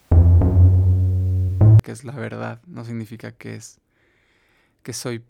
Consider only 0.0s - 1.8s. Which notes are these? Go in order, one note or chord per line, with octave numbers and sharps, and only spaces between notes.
F2
F#2
A2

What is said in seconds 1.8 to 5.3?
que es la verdad, no significa que es que soy